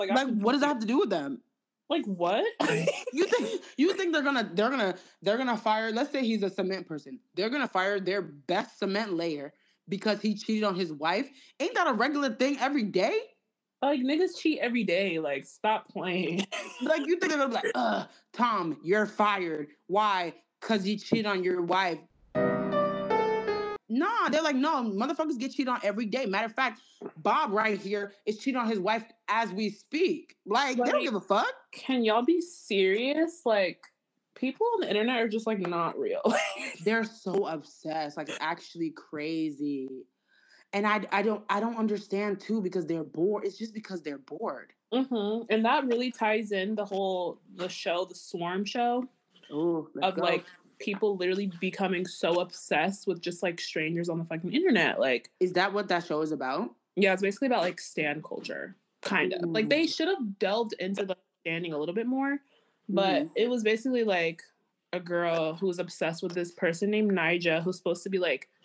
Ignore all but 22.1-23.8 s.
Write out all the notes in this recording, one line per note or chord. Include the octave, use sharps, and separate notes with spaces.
C3 E3 G3 B3 D#4 D#5
D5
A4
G#4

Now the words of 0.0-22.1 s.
Like, Like, what does that have to do with them? Like, what? You think you think they're gonna they're gonna they're gonna fire? Let's say he's a cement person. They're gonna fire their best cement layer because he cheated on his wife. Ain't that a regular thing every day? Like, niggas cheat every day. Like, stop playing. Like you think be like, uh, Tom, you're fired. Why? Cause you cheat on your wife.